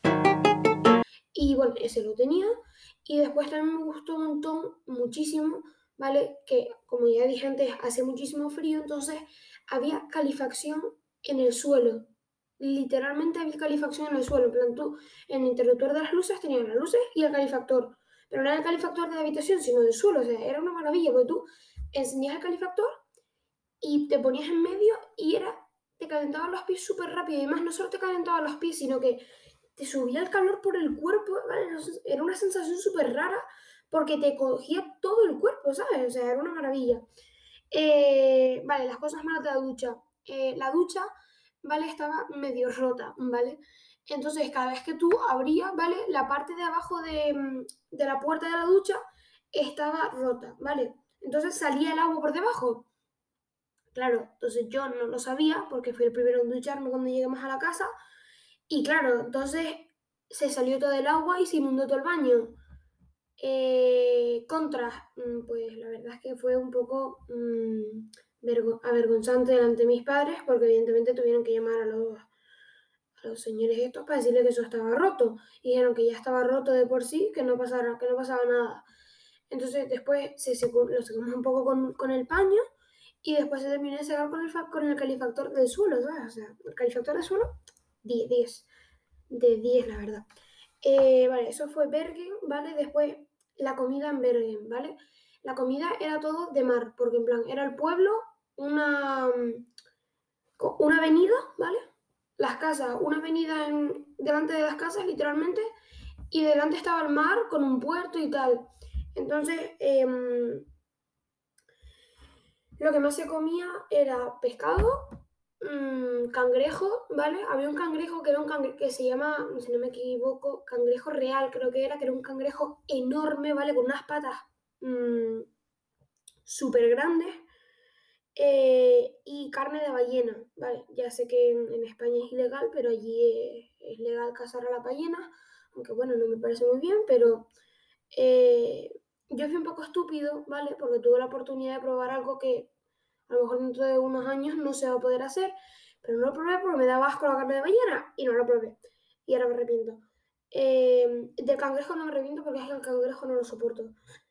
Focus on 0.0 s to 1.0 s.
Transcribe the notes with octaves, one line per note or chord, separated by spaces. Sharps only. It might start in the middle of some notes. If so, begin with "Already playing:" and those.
G#2 D#3 F#3 E4
G4
G#4
A4
A#2 F#3 A#3 A4